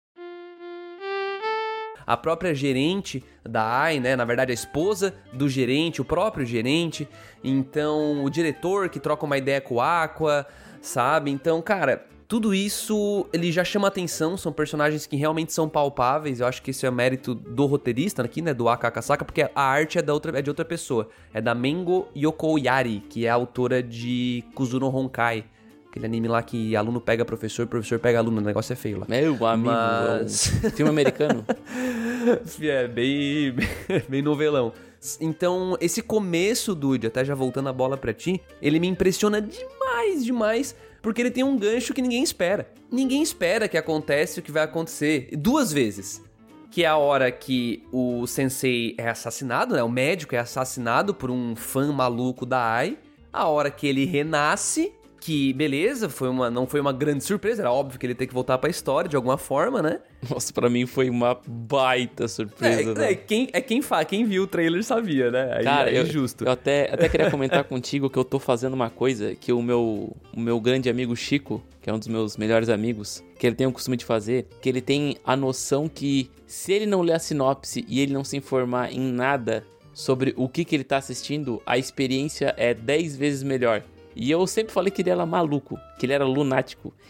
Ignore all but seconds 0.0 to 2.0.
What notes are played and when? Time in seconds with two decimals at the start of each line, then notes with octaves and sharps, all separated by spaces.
0.18 F4
0.59 F4
1.01 G4
1.42 A4